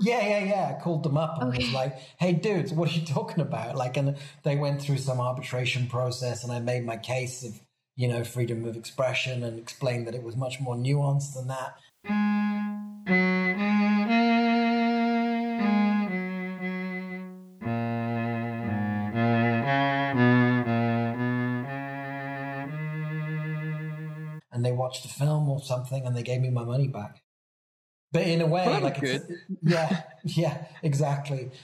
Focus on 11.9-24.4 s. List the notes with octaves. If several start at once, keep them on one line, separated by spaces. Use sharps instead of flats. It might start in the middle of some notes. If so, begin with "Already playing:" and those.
G#3
F#3
G#3
A#3
G#3
F#3
F#3
A#2
G#2
A#2
C#3
B2
A#2
B2
C#3
D#3